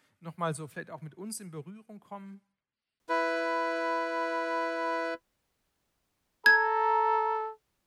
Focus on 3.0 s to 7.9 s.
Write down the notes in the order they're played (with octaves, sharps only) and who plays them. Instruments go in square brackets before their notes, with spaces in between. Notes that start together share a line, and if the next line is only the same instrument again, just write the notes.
[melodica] E4 B4
[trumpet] A4 [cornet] A#5 [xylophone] G#6